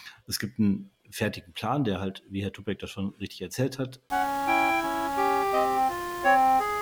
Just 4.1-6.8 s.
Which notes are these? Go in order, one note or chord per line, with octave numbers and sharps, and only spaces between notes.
C#4 F#5
E4 G5
C#4
G4
C4 D#5
F4
C4 C#5
G#4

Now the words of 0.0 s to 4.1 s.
Es gibt einen fertigen Plan, der halt, wie Herr Tupek das schon richtig erzählt hat,